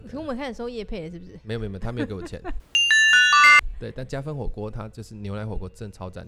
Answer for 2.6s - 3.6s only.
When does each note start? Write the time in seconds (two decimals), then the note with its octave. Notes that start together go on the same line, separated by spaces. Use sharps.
2.75 F7
2.91 A6
3.13 F#6
3.33 D6
3.44 C7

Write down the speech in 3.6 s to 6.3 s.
对，但加分火锅它就是牛奶火锅，真超赞。